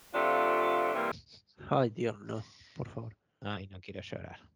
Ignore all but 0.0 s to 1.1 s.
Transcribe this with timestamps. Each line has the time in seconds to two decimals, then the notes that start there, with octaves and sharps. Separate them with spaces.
0.14 C3 F3 A3 D4 F4
0.93 C3 E3 G3 A#3